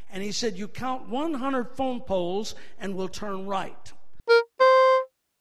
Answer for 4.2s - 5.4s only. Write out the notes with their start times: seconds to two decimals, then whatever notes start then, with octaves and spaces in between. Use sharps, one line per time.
4.29 A#4
4.60 C5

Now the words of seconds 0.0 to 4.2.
And he said, You count 100 phone poles and we'll turn right.